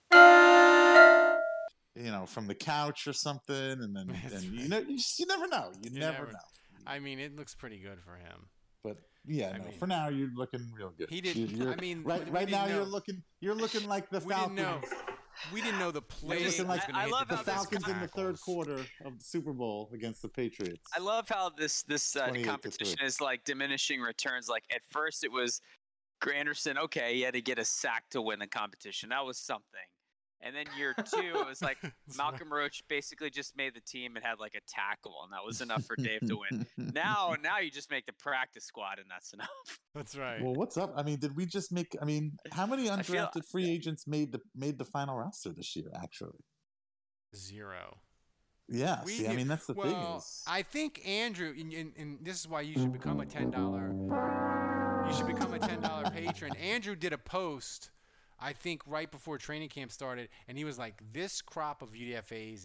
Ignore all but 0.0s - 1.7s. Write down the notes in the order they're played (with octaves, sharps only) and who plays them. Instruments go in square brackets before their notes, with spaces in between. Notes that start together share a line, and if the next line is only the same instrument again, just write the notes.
[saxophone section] D4 D#4 F4 [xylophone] F5 F6 F#7
[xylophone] D#5 E5 F6